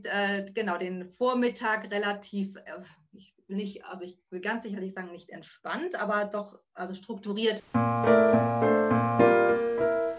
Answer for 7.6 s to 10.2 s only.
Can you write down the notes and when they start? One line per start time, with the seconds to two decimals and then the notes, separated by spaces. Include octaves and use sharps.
7.74 A#2
8.04 A3 E4 A#4 D5
8.33 A#2
8.61 A3 D4 A4 C5
8.91 A#2
9.19 G3 A#3 F4 A#4
9.49 A#3
9.78 E4 A#4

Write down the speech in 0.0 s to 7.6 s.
äh, genau, den Vormittag relativ, äh, ich will nicht, also ich will ganz sicherlich sagen, nicht entspannt, aber doch also strukturiert